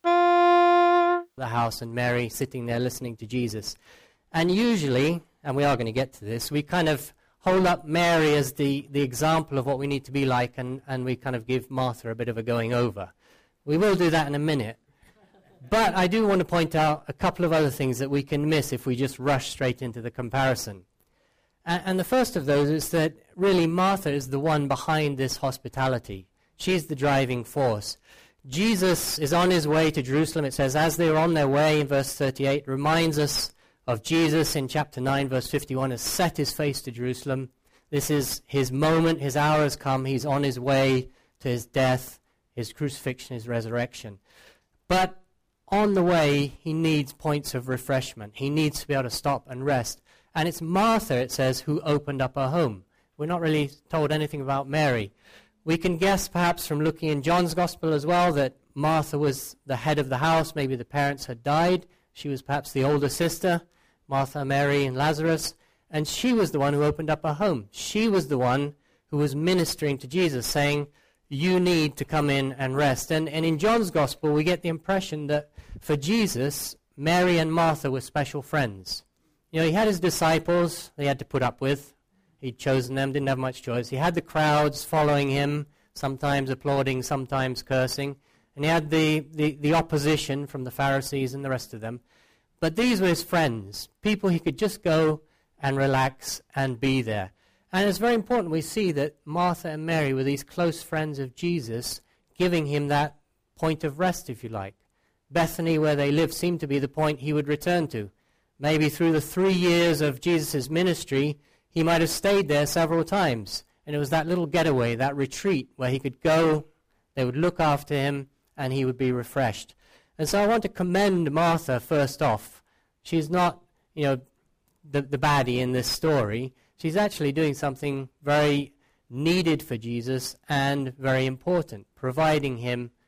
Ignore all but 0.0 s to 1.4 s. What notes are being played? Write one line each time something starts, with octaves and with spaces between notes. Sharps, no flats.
F4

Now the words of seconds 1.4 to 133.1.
the house, and Mary sitting there listening to Jesus. And usually, and we are going to get to this, we kind of hold up Mary as the, the example of what we need to be like, and, and we kind of give Martha a bit of a going over. We will do that in a minute. But I do want to point out a couple of other things that we can miss if we just rush straight into the comparison. And, and the first of those is that really Martha is the one behind this hospitality. She's the driving force. Jesus is on his way to Jerusalem. It says, as they were on their way, in verse 38, reminds us of Jesus in chapter 9, verse 51, has set his face to Jerusalem. This is his moment, his hour has come. He's on his way to his death, his crucifixion, his resurrection. But on the way, he needs points of refreshment. He needs to be able to stop and rest. And it's Martha, it says, who opened up her home. We're not really told anything about Mary. We can guess, perhaps, from looking in John's Gospel as well, that Martha was the head of the house. Maybe the parents had died. She was perhaps the older sister, Martha, Mary, and Lazarus. And she was the one who opened up her home. She was the one who was ministering to Jesus, saying, You need to come in and rest. And, and in John's Gospel, we get the impression that for Jesus, Mary and Martha were special friends. You know, he had his disciples they had to put up with. He'd chosen them, didn't have much choice. He had the crowds following him, sometimes applauding, sometimes cursing. And he had the, the, the opposition from the Pharisees and the rest of them. But these were his friends, people he could just go and relax and be there. And it's very important we see that Martha and Mary were these close friends of Jesus, giving him that point of rest, if you like. Bethany, where they lived, seemed to be the point he would return to. Maybe through the three years of Jesus' ministry, he might have stayed there several times. And it was that little getaway, that retreat, where he could go, they would look after him, and he would be refreshed. And so I want to commend Martha first off. She's not, you know, the, the baddie in this story. She's actually doing something very needed for Jesus and very important, providing him